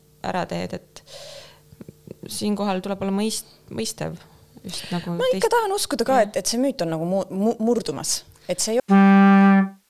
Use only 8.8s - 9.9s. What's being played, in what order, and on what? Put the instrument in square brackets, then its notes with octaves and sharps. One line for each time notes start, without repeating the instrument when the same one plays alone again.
[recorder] G3